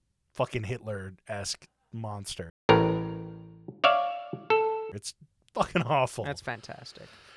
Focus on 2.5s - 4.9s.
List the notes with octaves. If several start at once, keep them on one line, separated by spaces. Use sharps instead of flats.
A1 A2 A#4
C#5 D5 E5 F5
A4